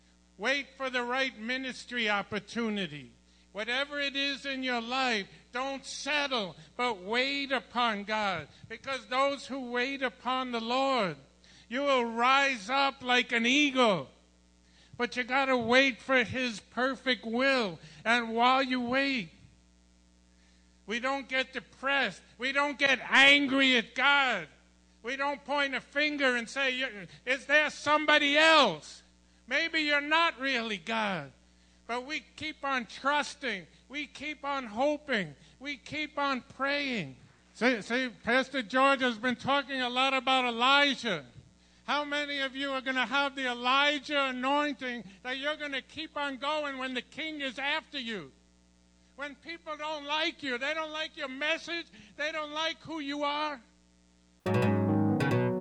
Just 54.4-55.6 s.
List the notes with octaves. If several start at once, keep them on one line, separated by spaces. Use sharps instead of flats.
G#2 F#3
B2
G#2
C#4
D#3
B3
C#3
B2 F#3